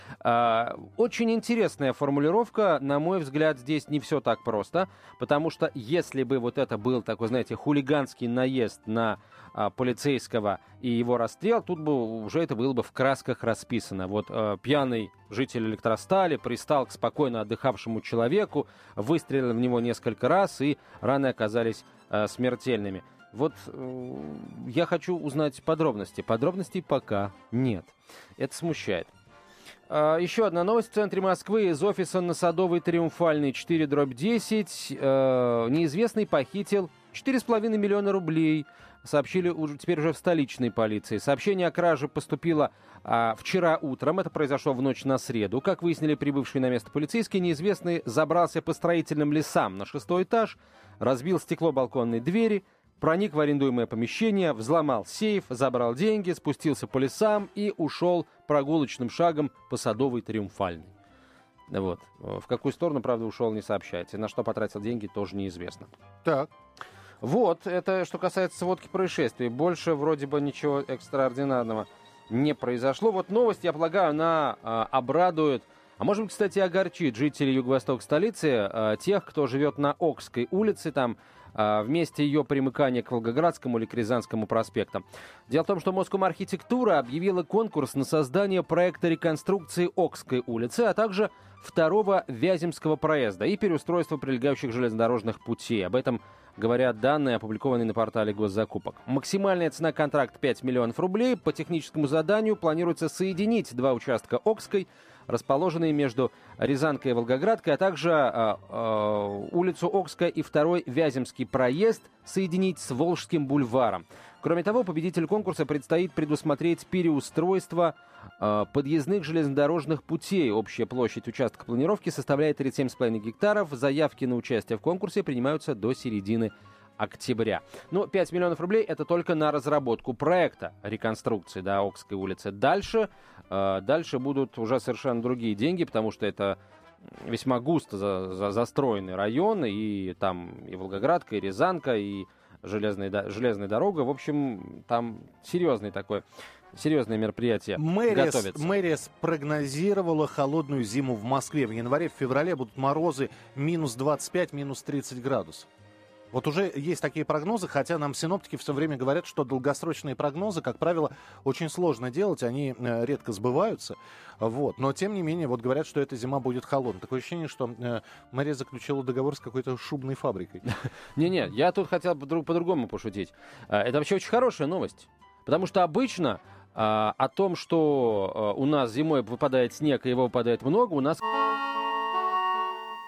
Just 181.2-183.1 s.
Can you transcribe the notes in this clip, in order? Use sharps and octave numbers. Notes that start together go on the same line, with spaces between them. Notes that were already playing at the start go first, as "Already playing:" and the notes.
Already playing: A3 A#5
C#4
A3
F#4
A3